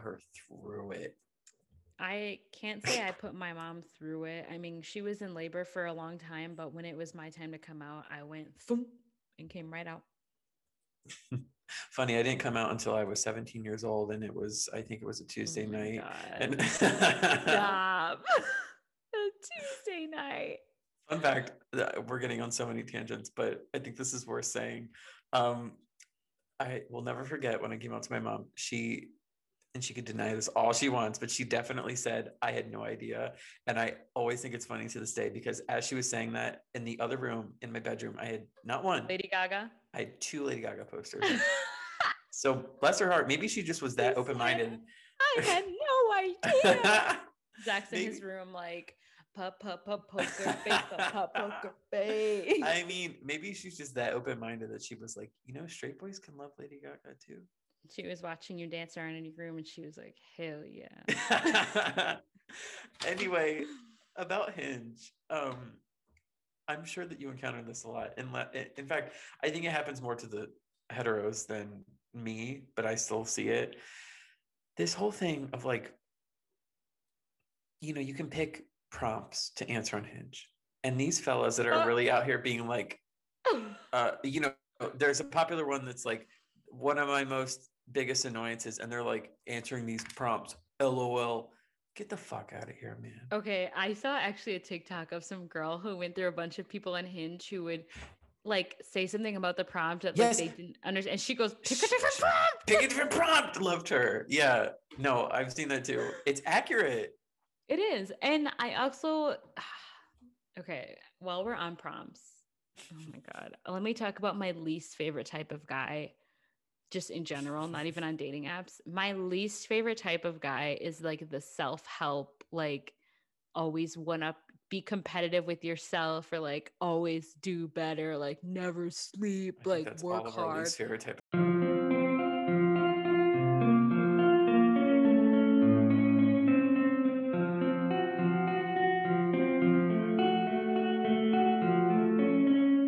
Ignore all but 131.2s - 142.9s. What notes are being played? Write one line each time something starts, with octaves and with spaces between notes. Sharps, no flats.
F3
C4
C4
F4
F3
F4
F4
C3
A#3
F3
F4
A#3
C#4
A3
C#4
A2
C#4
C#4
C4
C4
C4
F3
C4
F#4
F3
F#4
F#4
F3
C4
F3
A3
F#4
A3
F#4
A3
F#4
F3
A3
C#4
C#4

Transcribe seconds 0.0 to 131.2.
her through it. I can't say I put my mom through it. I mean, she was in labor for a long time, but when it was my time to come out, I went and came right out. Funny, I didn't come out until I was 17 years old, and it was I think it was a Tuesday Oh night. God. And Stop. a Tuesday night. Fun fact, uh, we're getting on so many tangents, but I think this is worth saying. Um, I will never forget when I came out to my mom. She and she could deny this all she wants, but she definitely said, I had no idea. And I always think it's funny to this day because as she was saying that in the other room in my bedroom, I had not one, Lady Gaga. I had two Lady Gaga posters. so bless her heart, maybe she just was that open minded. I had no idea. Zach's in his room like pop pop pop poker face pop poker face. I mean, maybe she's just that open minded that she was like, you know, straight boys can love Lady Gaga too. She was watching you dance around in your room and she was like, hell yeah. anyway, about Hinge, um, I'm sure that you encounter this a lot. In, le- in fact, I think it happens more to the heteros than me, but I still see it. This whole thing of like, you know, you can pick prompts to answer on Hinge. And these fellas that are really out here being like, uh, you know, there's a popular one that's like one of my most biggest annoyances, and they're like answering these prompts. LOL. Get the fuck out of here, man. Okay, I saw actually a TikTok of some girl who went through a bunch of people on Hinge who would like say something about the prompt that Yes. like they didn't understand. And she goes, pick a different prompt. Pick a different prompt. Loved her. Yeah. No, I've seen that too. It's accurate. It is. And I also okay, while we're on prompts, oh my god. Let me talk about my least favorite type of guy just in general, not even on dating apps. My least favorite type of guy is like the self-help, like always one up, be competitive with yourself or like always do better, like never sleep, I like work all hard. least favorite type